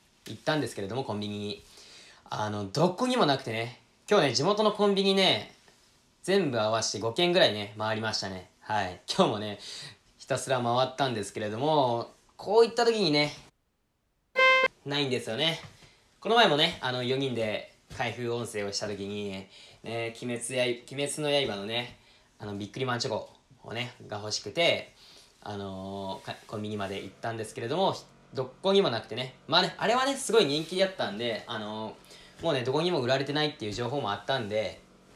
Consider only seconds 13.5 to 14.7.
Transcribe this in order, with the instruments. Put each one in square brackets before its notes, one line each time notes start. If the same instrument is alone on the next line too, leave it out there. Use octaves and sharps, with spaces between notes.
[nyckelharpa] C5